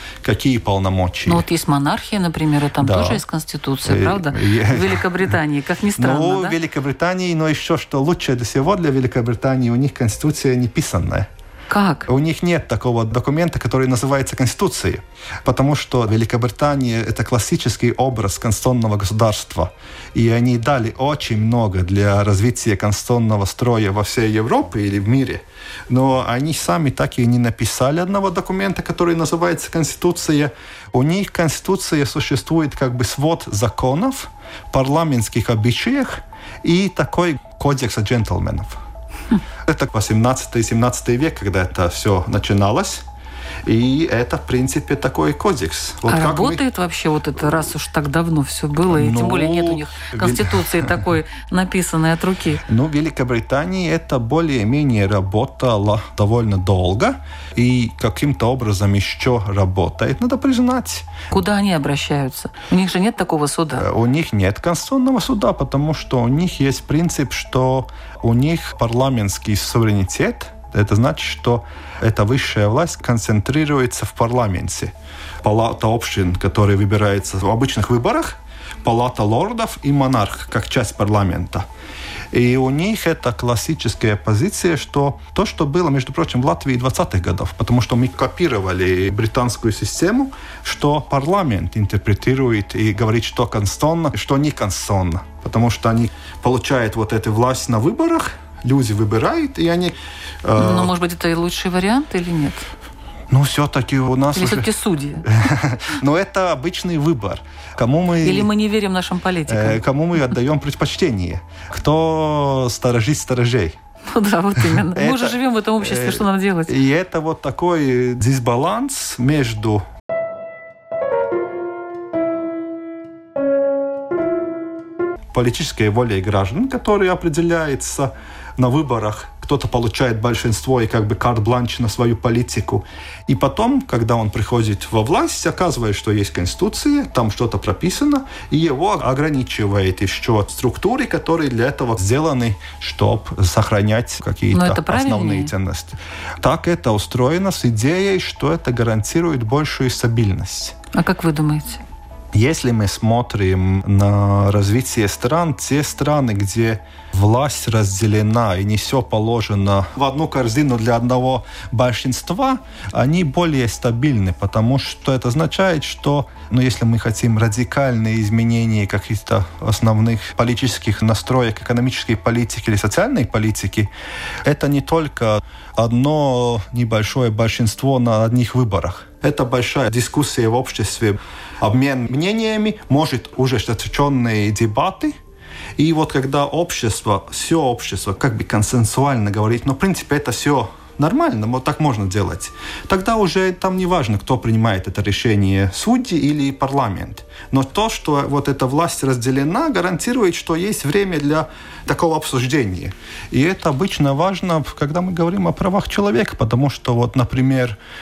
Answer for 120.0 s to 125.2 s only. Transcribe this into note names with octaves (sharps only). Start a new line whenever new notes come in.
E5
E5
C#5
A#4
F4
E4
C#4
F4
E4
F4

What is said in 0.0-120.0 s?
какие полномочия. Ну вот есть монархия, например, и там да. тоже есть конституция, правда? В Великобритании, как ни странно, Ну, да? в Великобритании, но еще что лучше всего для Великобритании, у них конституция не писанная. Как? У них нет такого документа, который называется Конституцией, потому что Великобритания– это классический образ конституционного государства, и они дали очень много для развития конституционного строя во всей Европе или в мире, но они сами так и не написали одного документа, который называется Конституция. У них Конституция существует как бы свод законов, парламентских обычаев и такой кодекс джентльменов. Это 18-17 век, когда это все начиналось. И это, в принципе, такой кодекс. Вот а работает мы... вообще вот это, раз уж так давно все было, и ну, тем более нет у них конституции такой написанной от руки? Ну, в Великобритании это более-менее работало довольно долго, и каким-то образом еще работает, надо признать. Куда они обращаются? У них же нет такого суда? Э, у них нет конституционного суда, потому что у них есть принцип, что у них парламентский суверенитет– это значит, что эта высшая власть концентрируется в парламенте. Палата общин, которая выбирается в обычных выборах, палата лордов и монарх, как часть парламента. И у них это классическая позиция, что то, что было, между прочим, в Латвии 20-х годов, потому что мы копировали британскую систему, что парламент интерпретирует и говорит, что конституционно, что не конституционно. Потому что они получают вот эту власть на выборах, люди выбирают, и они... Э... Но, может быть, это и лучший вариант или нет? Ну, все-таки у нас Или уже... все-таки судьи? Но это обычный выбор. Кому мы... Или мы не верим нашим политикам? Э, кому мы отдаем предпочтение? Кто сторожит сторожей? Ну да, вот именно. Мы уже живем в этом обществе, что нам делать? И это вот такой дисбаланс между